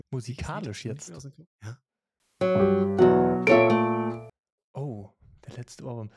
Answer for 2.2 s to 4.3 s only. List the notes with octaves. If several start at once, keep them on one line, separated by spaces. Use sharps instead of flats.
F#3
G2 G4
E2 B2 F#3 F#5
A#2 A4 C#5 E5 D7
A3